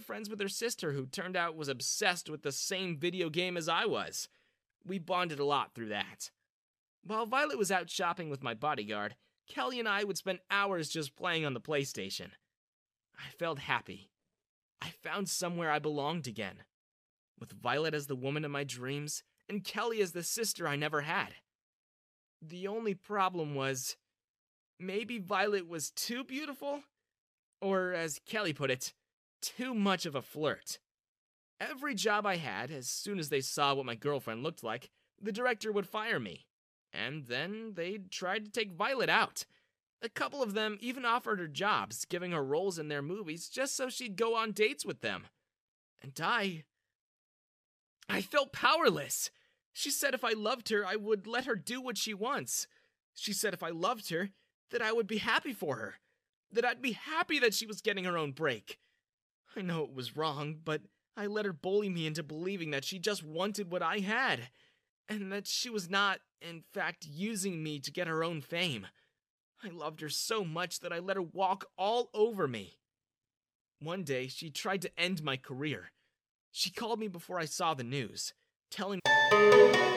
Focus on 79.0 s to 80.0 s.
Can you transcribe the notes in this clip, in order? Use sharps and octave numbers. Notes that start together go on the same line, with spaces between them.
A5
G#3
B3
F#4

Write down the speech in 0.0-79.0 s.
friends with her sister, who turned out was obsessed with the same video game as I was. We bonded a lot through that. While Violet was out shopping with my bodyguard, Kelly and I would spend hours just playing on the PlayStation. I felt happy. I found somewhere I belonged again. With Violet as the woman of my dreams, and Kelly as the sister I never had. The only problem was, maybe Violet was too beautiful? Or, as Kelly put it, too much of a flirt. Every job I had, as soon as they saw what my girlfriend looked like, the director would fire me. And then they'd tried to take Violet out. A couple of them even offered her jobs, giving her roles in their movies just so she'd go on dates with them. And I. I felt powerless. She said if I loved her, I would let her do what she wants. She said if I loved her, that I would be happy for her. That I'd be happy that she was getting her own break. I know it was wrong, but I let her bully me into believing that she just wanted what I had, and that she was not, in fact, using me to get her own fame. I loved her so much that I let her walk all over me. One day, she tried to end my career. She called me before I saw the news, telling